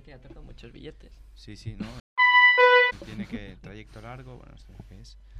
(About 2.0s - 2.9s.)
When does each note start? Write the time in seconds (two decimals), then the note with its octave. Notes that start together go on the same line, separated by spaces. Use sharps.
2.18 B5
2.58 B4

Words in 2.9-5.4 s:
Tiene que trayecto largo, bueno, esto qué es.